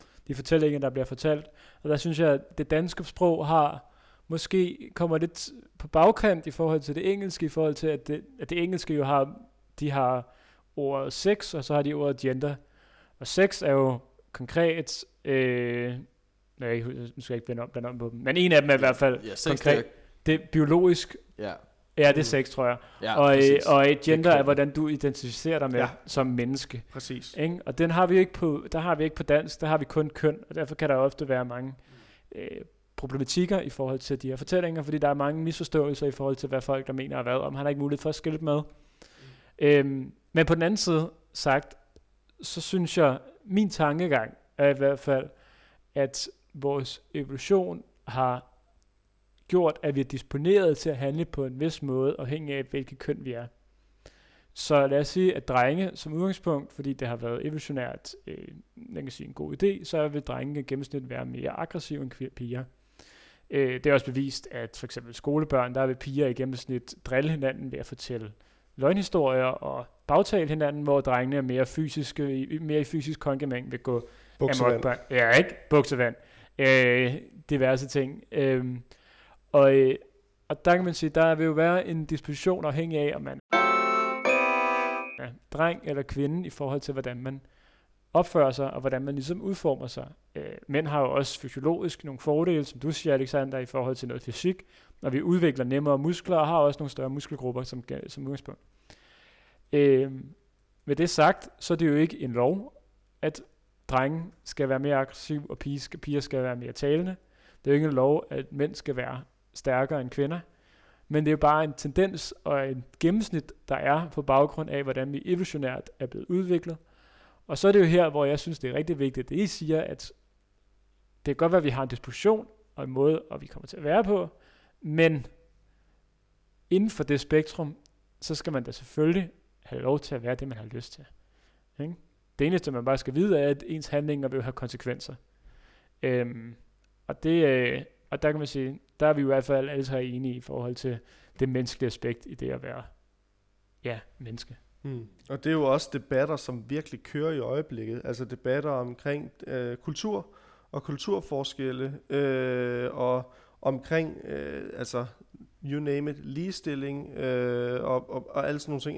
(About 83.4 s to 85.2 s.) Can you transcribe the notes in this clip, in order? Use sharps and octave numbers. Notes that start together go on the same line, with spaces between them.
F#3 A3 C4 F4 G4 E6 C#7
B3 C4 E4 G4 D5 D7 D#7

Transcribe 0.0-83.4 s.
de fortællinger, der bliver fortalt. Og der synes jeg, at det danske sprog har måske kommer lidt på bagkant i forhold til det engelske, i forhold til, at det, at det engelske jo har, de har ordet sex, og så har de ordet gender. Og sex er jo konkret, øh, nej, nu skal jeg ikke blande om, blande om på dem, men en af dem er i hvert fald ja, konkret. Det er biologisk ja. Ja, det er sex, tror jeg. Ja, og, øh, og et gender er, hvordan du identificerer dig med ja. som menneske. Præcis. Ikke? Og den har vi ikke på, der har vi ikke på dansk, der har vi kun køn, og derfor kan der ofte være mange øh, problematikker i forhold til de her fortællinger, fordi der er mange misforståelser i forhold til, hvad folk der mener og hvad, om han har ikke mulighed for at skille med. Mm. Øhm, men på den anden side sagt, så synes jeg, min tankegang er i hvert fald, at vores evolution har gjort, at vi er disponeret til at handle på en vis måde, afhængig af, hvilket køn vi er. Så lad os sige, at drenge som udgangspunkt, fordi det har været evolutionært øh, man kan sige, en god idé, så vil drenge gennemsnit være mere aggressive end piger. Øh, det er også bevist, at for eksempel skolebørn, der vil piger i gennemsnit drille hinanden ved at fortælle løgnhistorier og bagtale hinanden, hvor drengene er mere fysiske, mere i fysisk kongemæng vil gå Buksevand. Ja, ikke? Buksevand. Øh, diverse ting. Øh, og, øh, og der kan man sige, der vil jo være en disposition afhængig af, om man